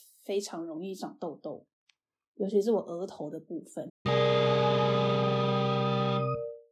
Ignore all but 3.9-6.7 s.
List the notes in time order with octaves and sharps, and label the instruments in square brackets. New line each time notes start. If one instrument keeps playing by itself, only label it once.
[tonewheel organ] C3 D#6 [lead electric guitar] G3 G#4 [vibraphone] A#4 D5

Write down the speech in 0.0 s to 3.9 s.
非常容易长痘痘，尤其是我额头的部分。